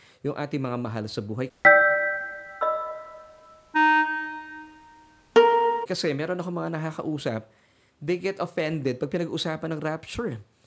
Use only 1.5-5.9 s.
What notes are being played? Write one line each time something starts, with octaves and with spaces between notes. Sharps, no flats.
D5 G5 E6 G6 B6
D#5 B5 E6
D#4
A#4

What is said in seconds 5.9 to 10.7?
Kasi meron ako mga nakakausap, they get offended pag pinag-usapan ng rapture.